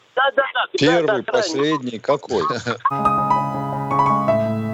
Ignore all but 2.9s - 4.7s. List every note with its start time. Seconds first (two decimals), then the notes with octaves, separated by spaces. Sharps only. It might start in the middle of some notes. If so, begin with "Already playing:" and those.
Already playing: C#3 D#6
2.99 G#3
3.05 D#6
3.18 C#3
3.30 B5
3.36 C#3
3.54 C#3
3.73 C#3
3.91 C#3 C#6
3.99 B5
4.06 G#3 C#6
4.27 A2 E5
4.46 A2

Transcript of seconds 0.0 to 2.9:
Да, да, да. Первый, да, да, последний, какой?